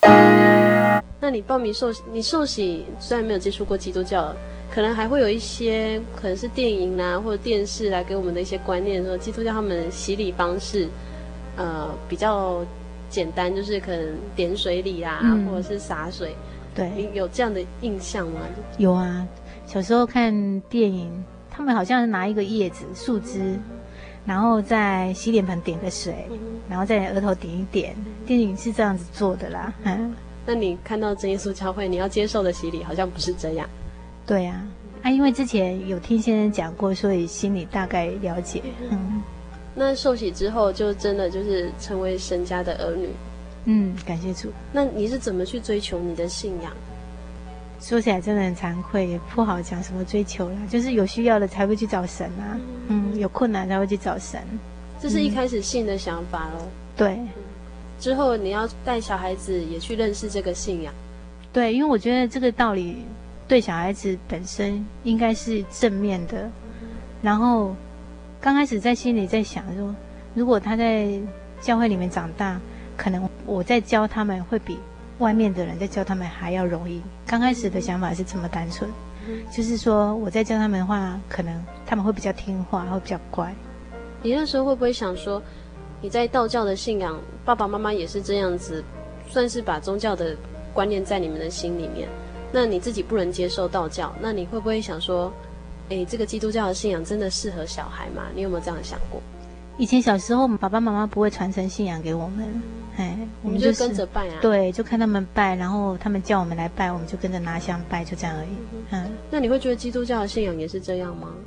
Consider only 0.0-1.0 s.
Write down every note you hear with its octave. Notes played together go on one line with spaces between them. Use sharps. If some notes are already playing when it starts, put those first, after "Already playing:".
A#2 G#3 D#4 G#4 D#5